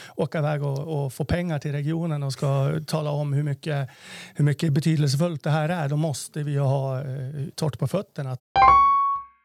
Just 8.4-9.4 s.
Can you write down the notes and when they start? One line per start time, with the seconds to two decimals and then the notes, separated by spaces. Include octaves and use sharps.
8.56 G5
8.62 C6
8.68 C#6